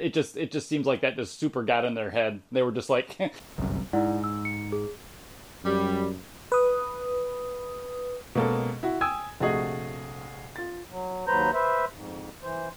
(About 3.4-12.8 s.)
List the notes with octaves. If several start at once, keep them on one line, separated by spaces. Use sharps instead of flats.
G1 C2 F#2
G#2 E4 D5 F#5
E6
C#7
G#4
F#2 G3
B4 D#6
B2 G#3 A#3 C#4 A4
E4 F#4
G5 G#5 D#6 E6 G#6
A#1 C3 A3 F#4 G#4 D#5
F4 A6
F#3
D#2 F#3 B4 C5 A#5 G6
B4 C5 E5
F2 G#2
E3 C5